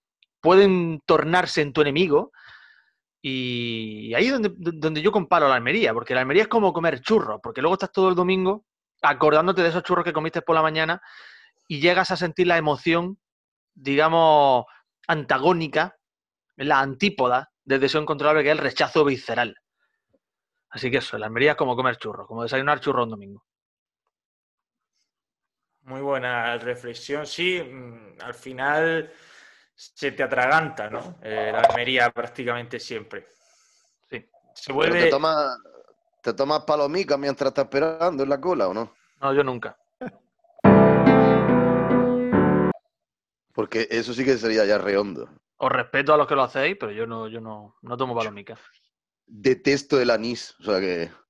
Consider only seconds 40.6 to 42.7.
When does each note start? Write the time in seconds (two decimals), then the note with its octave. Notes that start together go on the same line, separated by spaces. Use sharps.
40.64 D2 C3 E3 G3 A3
41.06 A3 C4
41.48 B3
41.90 B3
42.32 D2 D3 F#3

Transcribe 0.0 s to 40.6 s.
pueden tornarse en tu enemigo. Y ahí es donde, donde yo comparo a la Almería, porque la Almería es como comer churros, porque luego estás todo el domingo acordándote de esos churros que comiste por la mañana y llegas a sentir la emoción, digamos, antagónica, la antípoda del deseo incontrolable que es el rechazo visceral. Así que eso, la Almería es como comer churros, como desayunar churros un domingo. Muy buena reflexión. Sí, mm, al final se te atraganta, ¿no? Eh, la Almería prácticamente siempre. Sí. Se Pero vuelve... ¿Te tomas, ¿Te tomas palomicas mientras estás esperando en la cola o no? No, yo nunca.